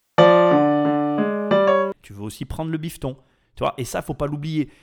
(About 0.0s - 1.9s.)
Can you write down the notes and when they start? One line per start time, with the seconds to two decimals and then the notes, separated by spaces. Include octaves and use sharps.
0.18 F3 D5
0.51 D3
0.85 D3
1.18 G#3
1.51 G3 D5
1.67 C#5